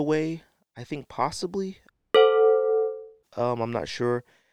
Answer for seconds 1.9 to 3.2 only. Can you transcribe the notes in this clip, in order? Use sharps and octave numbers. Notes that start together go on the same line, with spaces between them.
A4 C5 F#5